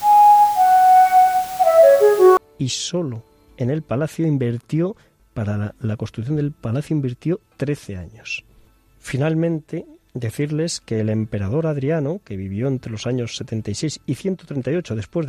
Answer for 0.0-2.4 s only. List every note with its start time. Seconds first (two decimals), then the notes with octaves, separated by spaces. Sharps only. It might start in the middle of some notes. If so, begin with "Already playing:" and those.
0.03 G#5
0.57 F#5
1.59 F#5
1.65 E5
1.82 C#5
2.00 G#4
2.18 F#4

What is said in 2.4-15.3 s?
y solo en el palacio invirtió para la, construcción del palacio invirtió 13 años. Finalmente, decirles que el emperador Adriano, que vivió entre los años 76 y 138 después